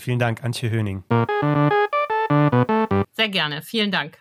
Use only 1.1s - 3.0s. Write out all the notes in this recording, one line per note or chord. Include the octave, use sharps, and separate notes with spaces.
A#2
G#4
D3
D3
G#4
D5
A4
D3
B2
A3
G2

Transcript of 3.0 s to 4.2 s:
Sehr gerne, vielen Dank.